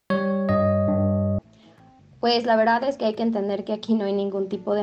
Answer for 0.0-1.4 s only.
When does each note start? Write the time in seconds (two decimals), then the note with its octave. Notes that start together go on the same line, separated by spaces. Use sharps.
0.10 G3 C#5
0.49 G2 D#5
0.89 G2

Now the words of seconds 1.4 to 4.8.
Pues la verdad es que hay que entender que aquí no hay ningún tipo de